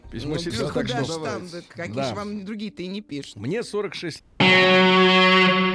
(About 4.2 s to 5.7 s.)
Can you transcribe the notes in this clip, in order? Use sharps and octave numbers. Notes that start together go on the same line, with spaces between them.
F#3